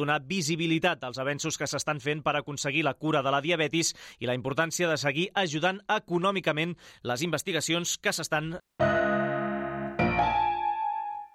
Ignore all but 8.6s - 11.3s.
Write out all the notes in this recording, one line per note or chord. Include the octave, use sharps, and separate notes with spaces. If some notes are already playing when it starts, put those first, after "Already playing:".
C#2 D#5 E5 F#6
A#1 D7
G#5 A5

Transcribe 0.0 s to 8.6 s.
donar visibilitat als avenços que s'estan fent per aconseguir la cura de la diabetis i la importància de seguir ajudant econòmicament les investigacions que s'estan